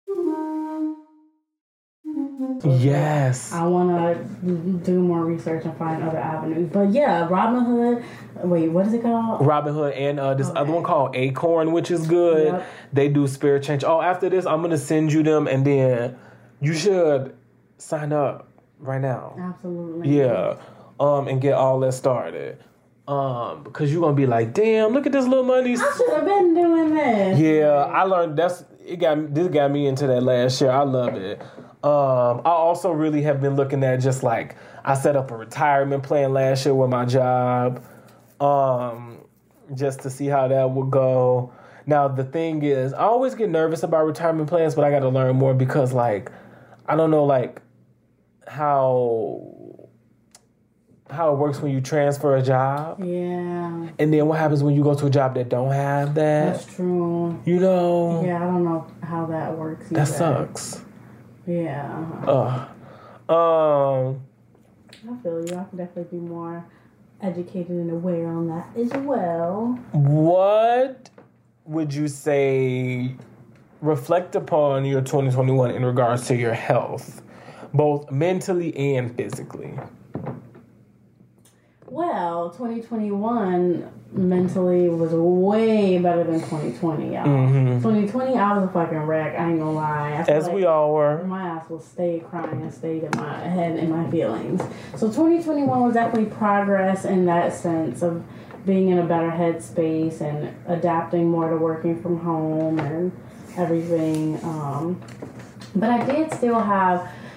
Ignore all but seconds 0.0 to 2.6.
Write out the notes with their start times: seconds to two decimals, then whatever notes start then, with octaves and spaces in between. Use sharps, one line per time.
0.08 G4
0.16 F4
0.24 D#4
2.05 D#4
2.15 C#4
2.38 C4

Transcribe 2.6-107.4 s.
So Yes. I want to do more research and find other avenues. But yeah, Robinhood. Wait, what is it called? Robinhood and uh, this other one called Acorn, which is good. Yep. They do spirit change. Oh, after this, I'm gonna send you them, and then you should sign up right now. Absolutely. Yeah, um, and get all that started. Um, because you're gonna be like, damn, look at this little money. I should have been doing this. Yeah, I learned that's it got this got me into that last year. I love it. Um, I also really have been looking at just like I set up a retirement plan last year with my job, um, just to see how that would go. Now the thing is, I always get nervous about retirement plans, but I got to learn more because like I don't know like how how it works when you transfer a job, Yeah, and then what happens when you go to a job that don't have that. that's true. You know, Yeah, I don't know how that works. that sucks. Yeah, Ugh. Um, I feel you. I can definitely be more educated and aware on that as well. what would you say? Reflect upon your 2021 in regards to your health. Both mentally and physically? Well, 2021 mentally was way better than 2020, y'all. Mhm. 2020, I was a fucking wreck. I ain't gonna lie. As like we all were. My ass will stay crying and stayed in my head and my feelings. So 2021 was definitely progress in that sense of being in a better headspace and adapting more to working from home and everything. Um, but I did still have